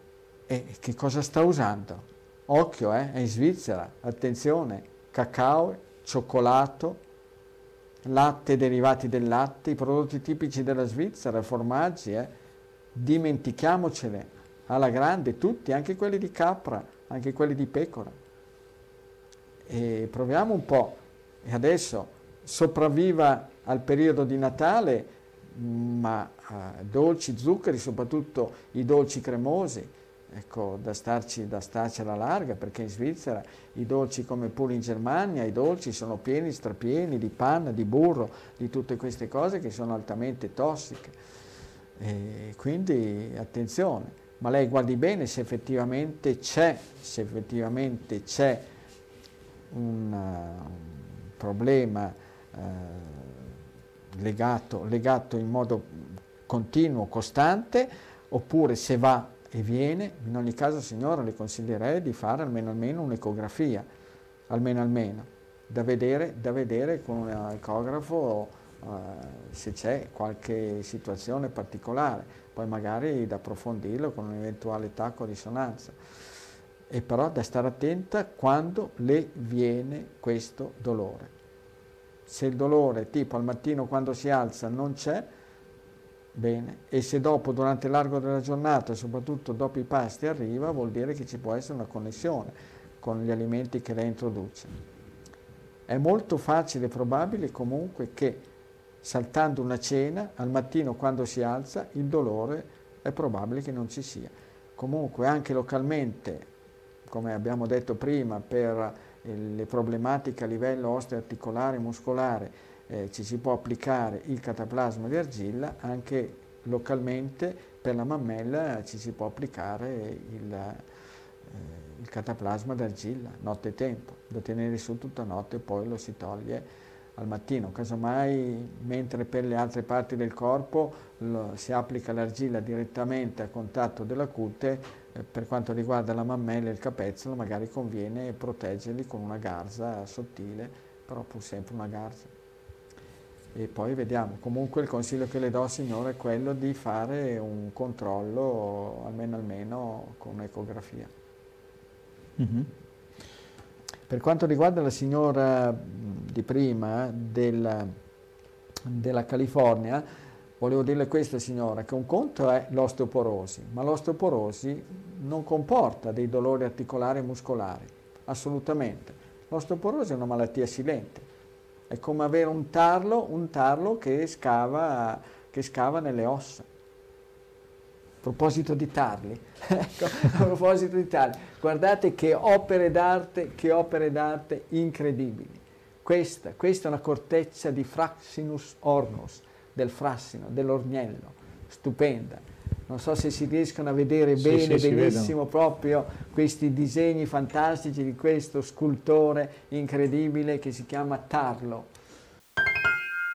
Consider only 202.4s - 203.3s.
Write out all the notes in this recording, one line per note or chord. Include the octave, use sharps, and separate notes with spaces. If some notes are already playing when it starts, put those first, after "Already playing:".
G6
C7
D#7
F6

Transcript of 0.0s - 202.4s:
eh, che cosa sta usando? Occhio, eh, è in Svizzera, attenzione, cacao, cioccolato, latte, derivati del latte, i prodotti tipici della Svizzera, formaggi, eh dimentichiamocene alla grande tutti, anche quelli di capra, anche quelli di pecora. E proviamo un po', e adesso sopravviva al periodo di Natale, ma eh, dolci, zuccheri, soprattutto i dolci cremosi, ecco, da starci, da starci alla larga, perché in Svizzera i dolci come pure in Germania, i dolci sono pieni, strapieni di panna, di burro, di tutte queste cose che sono altamente tossiche. E quindi attenzione, ma lei guardi bene se effettivamente c'è, se effettivamente c'è un, uh, un problema uh, legato, legato in modo continuo, costante, oppure se va e viene, in ogni caso signora le consiglierei di fare almeno, almeno un'ecografia, almeno almeno, da vedere, da vedere con un ecografo eh, se c'è qualche situazione particolare, poi magari da approfondirlo con un eventuale tacco risonanza. E però da stare attenta quando le viene questo dolore. Se il dolore tipo al mattino quando si alza non c'è, bene, e se dopo durante l'arco della giornata, soprattutto dopo i pasti arriva, vuol dire che ci può essere una connessione con gli alimenti che lei introduce. È molto facile e probabile comunque che saltando una cena, al mattino quando si alza, il dolore è probabile che non ci sia. Comunque anche localmente come abbiamo detto prima, per eh, le problematiche a livello osteoarticolare e muscolare eh, ci si può applicare il cataplasma di argilla, anche localmente per la mammella ci si può applicare il, eh, il cataplasma d'argilla, notte e tempo, da tenere su tutta notte e poi lo si toglie al mattino, casomai mentre per le altre parti del corpo lo, si applica l'argilla direttamente a contatto della cute, eh, per quanto riguarda la mammella e il capezzolo magari conviene proteggerli con una garza sottile, però pur sempre una garza. E poi vediamo, comunque il consiglio che le do signore è quello di fare un controllo almeno almeno con un'ecografia. Mm-hmm. Per quanto riguarda la signora di prima della, della California, volevo dirle questa signora, che un conto è l'osteoporosi, ma l'osteoporosi non comporta dei dolori articolari e muscolari, assolutamente. L'osteoporosi è una malattia silente, è come avere un tarlo, un tarlo che, scava, che scava nelle ossa. A proposito di tarli, ecco, a proposito di tarli, guardate che opere d'arte, che opere d'arte incredibili. Questa, questa è una corteccia di Fraxinus ornus, del frassino, dell'orniello, stupenda. Non so se si riescono a vedere sì, bene, sì, benissimo proprio questi disegni fantastici di questo scultore incredibile che si chiama Tarlo,